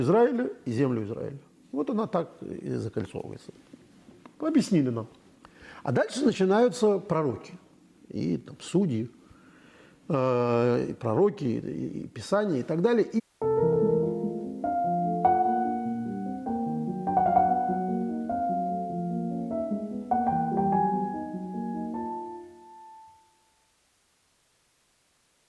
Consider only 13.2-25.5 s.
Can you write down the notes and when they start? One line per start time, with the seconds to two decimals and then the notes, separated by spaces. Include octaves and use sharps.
13.42 C3 A4
13.57 E3 A#4
13.73 A4
13.82 G#3
13.88 A#4
14.02 F4
14.23 G#3
14.43 C4
14.63 D4 F5
14.84 F3
15.04 A3
15.25 F4 F#5
15.45 A#3
15.64 D4
15.85 A#2
16.05 G3
16.26 C4
16.46 A#3 G5
16.66 D#3
16.87 F#3
17.07 D4 G5
17.17 F#5
17.26 F#3 F5
17.36 F#5
17.48 B3
17.68 F#3
17.88 A#3
18.08 D#4
18.29 C4 F5
18.49 F#3
18.69 A3
18.90 F3
19.10 A#3
19.30 C#4
19.51 D#4 E5
19.71 G#3
19.91 B3
20.11 A#3 F#5
20.27 E3 G5
20.52 G3
20.57 G5
20.72 F#3 G#5
20.92 B3
21.13 D#4
21.33 F#3
21.54 A#3
21.74 D#4
21.94 F4 A5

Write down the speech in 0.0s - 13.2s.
Израиля и землю Израиля. Вот она так и закольцовывается. Объяснили нам. А дальше начинаются пророки и там, судьи. э, и пророки, и Писания и так далее. И